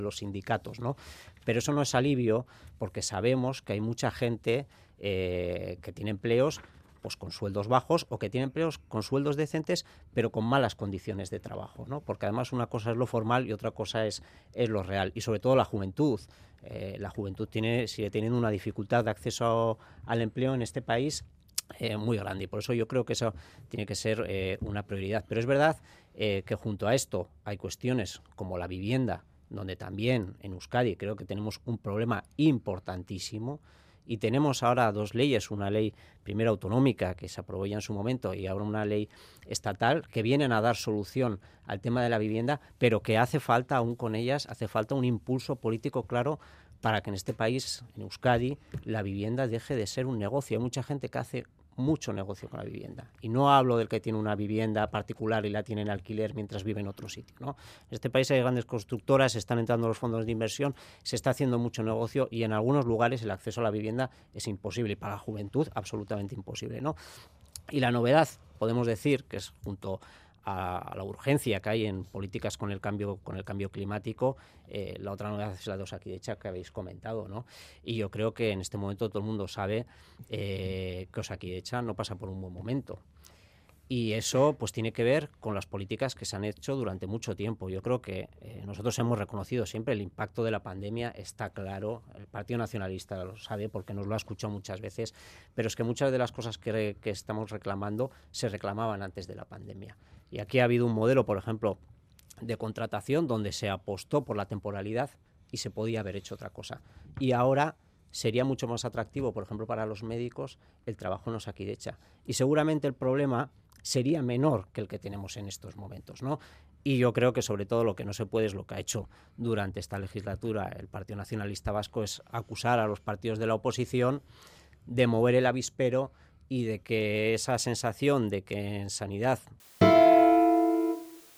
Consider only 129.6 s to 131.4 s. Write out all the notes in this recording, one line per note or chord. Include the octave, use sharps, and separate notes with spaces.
E4 F4 A4 F5